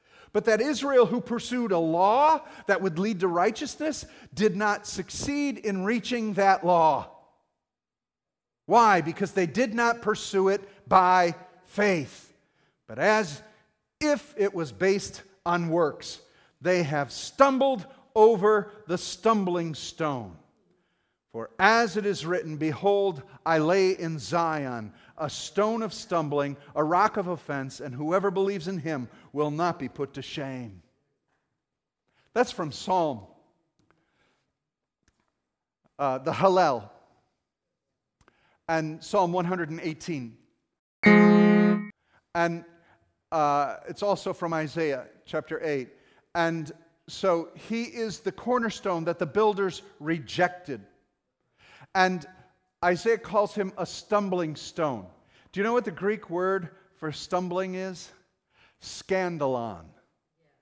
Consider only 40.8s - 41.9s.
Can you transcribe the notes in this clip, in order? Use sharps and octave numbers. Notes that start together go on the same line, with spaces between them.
F3 G#3 A#6 C7 C#7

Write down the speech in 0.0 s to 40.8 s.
But that Israel, who pursued a law that would lead to righteousness, did not succeed in reaching that law. Why? Because they did not pursue it by faith, but as if it was based on works. They have stumbled over the stumbling stone. For as it is written, Behold, I lay in Zion a stone of stumbling, a rock of offense, and whoever believes in him will not be put to shame. That's from Psalm, uh, the Hallel, and Psalm 118.